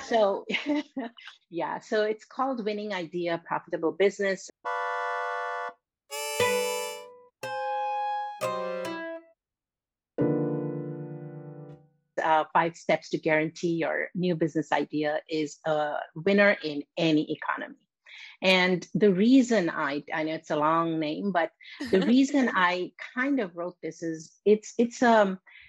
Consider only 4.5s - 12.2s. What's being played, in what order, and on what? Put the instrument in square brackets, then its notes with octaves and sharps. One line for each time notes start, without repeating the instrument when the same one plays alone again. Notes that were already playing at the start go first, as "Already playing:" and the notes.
[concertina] B4 D5 F5 A5 B5 C#6
[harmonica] A4 D5
[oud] B4
[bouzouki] C5 [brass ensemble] G#5
[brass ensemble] F#3 G3 [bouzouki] C5 C#5 D#5
[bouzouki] E4
[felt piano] D3 D#3 F3 A#3 D4 B4